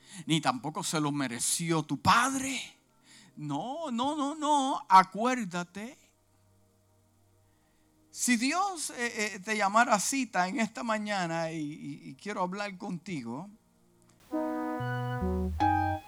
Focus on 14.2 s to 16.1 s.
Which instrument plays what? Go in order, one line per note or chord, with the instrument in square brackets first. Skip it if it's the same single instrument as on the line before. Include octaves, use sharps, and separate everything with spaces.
[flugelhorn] B3 [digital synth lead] D#4
[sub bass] B2 [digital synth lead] F#6
[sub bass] D#2 [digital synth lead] F#3
[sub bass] F#2 [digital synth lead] D#4 [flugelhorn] G5 [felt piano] G#5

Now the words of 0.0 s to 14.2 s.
ni tampoco se lo mereció tu padre. No, no, no, no. Acuérdate. Si Dios eh, eh, te llamara a cita en esta mañana y quiero hablar contigo,